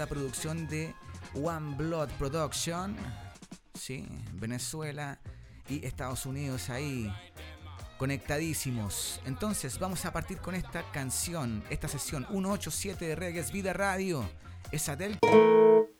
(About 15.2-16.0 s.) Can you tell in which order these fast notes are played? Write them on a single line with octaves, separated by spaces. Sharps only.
A#4 E3 A3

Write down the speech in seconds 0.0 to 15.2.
la producción de One Blood Production, ¿sí? Venezuela y Estados Unidos ahí conectadísimos. Entonces vamos a partir con esta canción, esta sesión 187 de Reggae Vida Radio. Es Adele